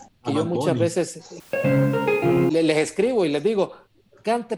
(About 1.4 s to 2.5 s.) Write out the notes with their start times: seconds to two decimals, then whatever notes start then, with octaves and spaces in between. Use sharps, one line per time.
1.53 C#5
1.64 C#3 G#3 C#4 C5
1.93 A#4
2.08 G#4
2.22 C#3 F3 C4 F4